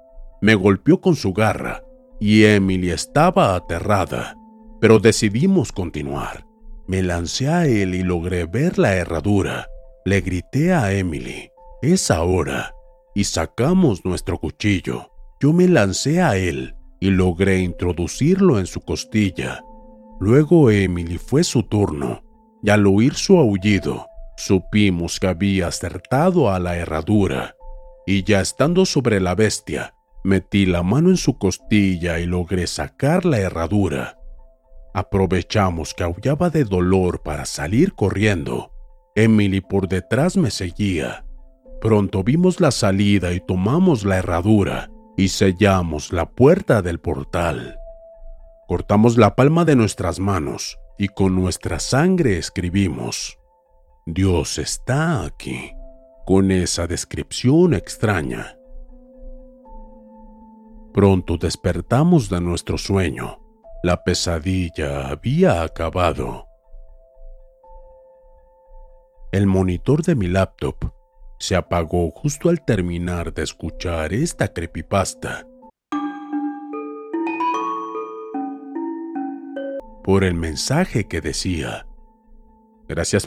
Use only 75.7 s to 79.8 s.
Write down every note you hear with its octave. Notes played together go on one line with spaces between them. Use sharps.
D4 D6
D4
A4
E4
A5
B5
A4 C#6
A4
C#4
E4
C#4
C#5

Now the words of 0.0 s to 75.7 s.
Me golpeó con su garra y Emily estaba aterrada, pero decidimos continuar. Me lancé a él y logré ver la herradura le grité a Emily, es ahora, y sacamos nuestro cuchillo. Yo me lancé a él y logré introducirlo en su costilla. Luego Emily fue su turno, y al oír su aullido, supimos que había acertado a la herradura, y ya estando sobre la bestia, metí la mano en su costilla y logré sacar la herradura. Aprovechamos que aullaba de dolor para salir corriendo Emily por detrás me seguía. Pronto vimos la salida y tomamos la herradura y sellamos la puerta del portal. Cortamos la palma de nuestras manos y con nuestra sangre escribimos, Dios está aquí, con esa descripción extraña. Pronto despertamos de nuestro sueño. La pesadilla había acabado. El monitor de mi laptop se apagó justo al terminar de escuchar esta creepypasta